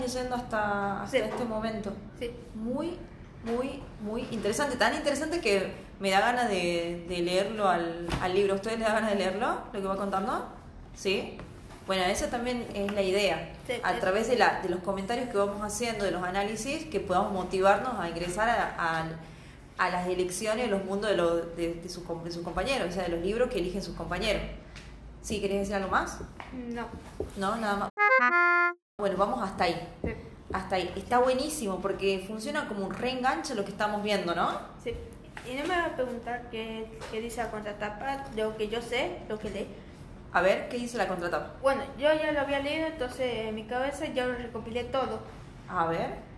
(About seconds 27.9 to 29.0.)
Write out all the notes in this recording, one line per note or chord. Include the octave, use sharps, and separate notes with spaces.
G#4
C5
B3
F4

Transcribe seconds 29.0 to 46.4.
Bueno, vamos hasta ahí. Sí, Hasta ahí. Está buenísimo porque funciona como un reenganche lo que estamos viendo, ¿no? sí. Y no me va a preguntar qué, qué dice la contratapa, de lo que yo sé, lo que leí. A ver, ¿qué dice la contratapa? Bueno, yo ya lo había leído, entonces en mi cabeza ya lo recopilé todo. A ver.